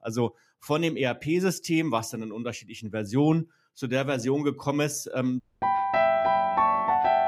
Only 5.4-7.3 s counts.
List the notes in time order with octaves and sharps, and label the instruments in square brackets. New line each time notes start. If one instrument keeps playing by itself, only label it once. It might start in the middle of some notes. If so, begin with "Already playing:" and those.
[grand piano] G5 B5
E5 G5
G5 B5
A5 C#6
F#5 A5
E5 G5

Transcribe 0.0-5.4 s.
Also von dem ERP-System, was dann in unterschiedlichen Versionen zu der Version gekommen ist, ähm,